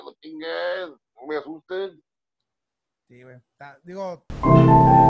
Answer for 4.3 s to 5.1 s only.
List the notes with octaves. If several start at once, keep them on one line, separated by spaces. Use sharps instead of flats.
C2 C3 E3 A3 C6
A5
G5
A5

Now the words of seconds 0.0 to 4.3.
no tingues. No me asusten. Sí, güey. Digo,